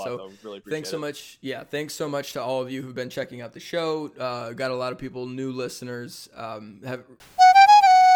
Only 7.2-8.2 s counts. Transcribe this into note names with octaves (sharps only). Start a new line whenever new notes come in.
F#5
G5
G#5
G5
F#5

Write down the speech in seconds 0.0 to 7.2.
so though. Really appreciate Thanks so it. much. Yeah, thanks so much to all of you who've been checking out the show. Uh, got a lot of people, new listeners, um, have